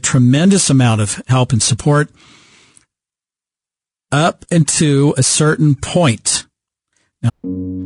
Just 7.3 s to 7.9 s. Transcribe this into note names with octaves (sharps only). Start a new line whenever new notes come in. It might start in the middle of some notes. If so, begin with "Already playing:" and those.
F#2